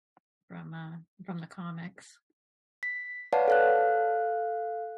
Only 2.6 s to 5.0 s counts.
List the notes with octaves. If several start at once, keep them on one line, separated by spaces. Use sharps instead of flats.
B6
B4 C#5 D5 F5 F#5 A5
A4 F5 F#6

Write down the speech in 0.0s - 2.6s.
from uh, from the comics.